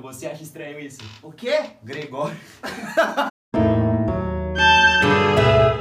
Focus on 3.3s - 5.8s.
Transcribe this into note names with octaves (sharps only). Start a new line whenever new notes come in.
E2 A2 A#3 D#4 E4
D#2 F#3
A5 G6
G2 A#2 D3 G3 G#4
D2 G#2 B2 A3 B4 E5